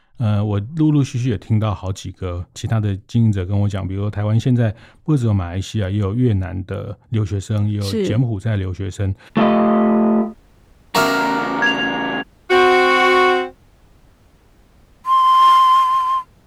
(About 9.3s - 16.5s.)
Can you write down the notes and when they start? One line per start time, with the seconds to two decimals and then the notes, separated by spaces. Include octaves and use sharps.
9.37 A3 F4 G4 D#5
10.95 E2 C#3 F#4 A#4 E5 A#5 D6 F6
11.62 G#6 F7
12.51 C4 F#4
15.06 C6